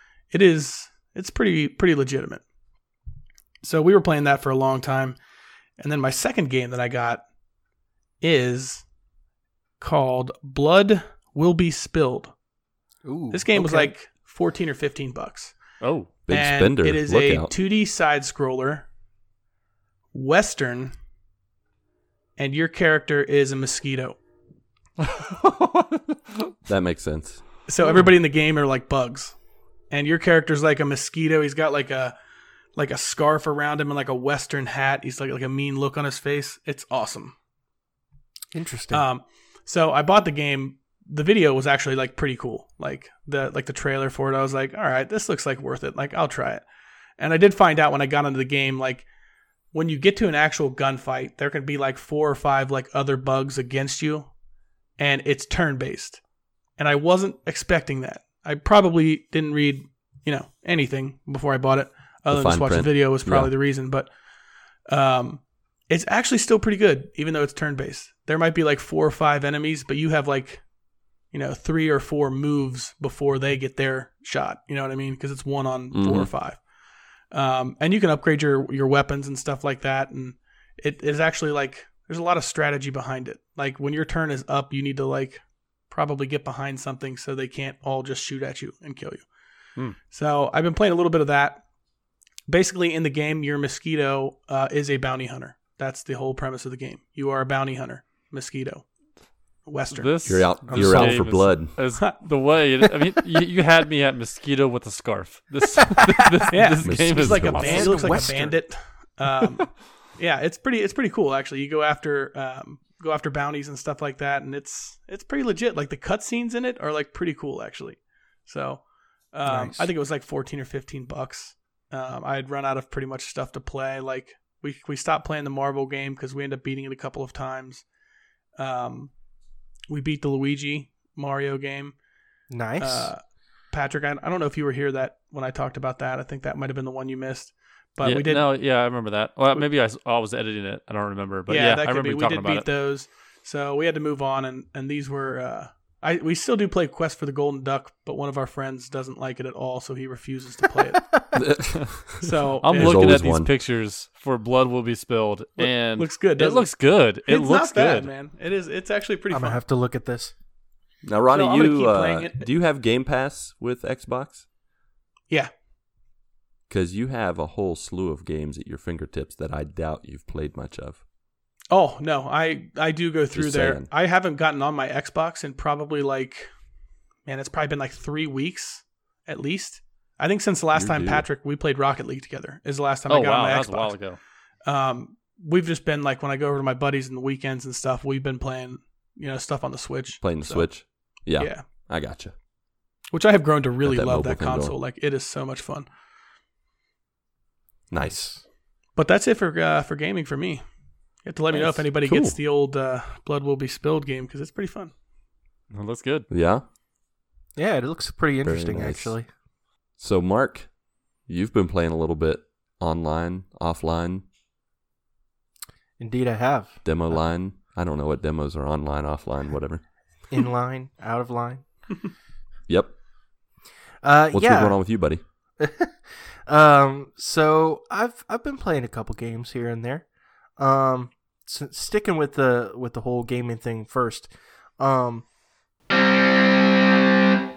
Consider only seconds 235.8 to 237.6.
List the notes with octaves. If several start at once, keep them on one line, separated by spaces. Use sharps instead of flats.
G3 C4